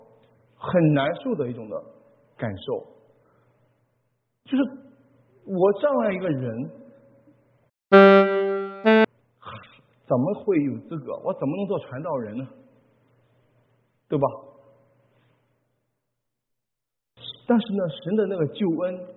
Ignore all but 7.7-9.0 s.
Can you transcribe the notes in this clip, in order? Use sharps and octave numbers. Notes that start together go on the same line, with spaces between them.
G3
A3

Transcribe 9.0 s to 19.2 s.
怎么会有资格？我怎么能做传道人呢？对吧？但是呢，神的那个救恩